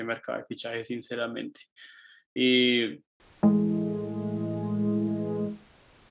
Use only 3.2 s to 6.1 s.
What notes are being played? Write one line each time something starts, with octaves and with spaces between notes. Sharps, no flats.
A2 E3 G#3